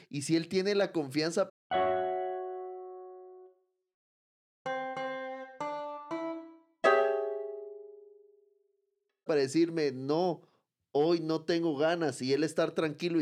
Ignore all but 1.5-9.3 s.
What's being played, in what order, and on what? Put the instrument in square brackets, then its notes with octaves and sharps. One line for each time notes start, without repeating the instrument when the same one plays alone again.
[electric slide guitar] F#4 C#5 E5 F#5
[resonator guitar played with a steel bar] C4
C4
D4
E4
[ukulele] G4 G#4 C#5 E5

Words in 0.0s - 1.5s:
y si él tiene la confianza